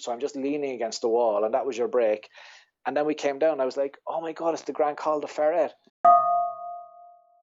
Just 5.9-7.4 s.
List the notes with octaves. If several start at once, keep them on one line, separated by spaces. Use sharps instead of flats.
E5 F5 C#6 D#6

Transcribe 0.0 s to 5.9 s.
So I'm just leaning against the wall, and that was your break. And then we came down. I was like, oh my god, it's the Grand Col de Ferret.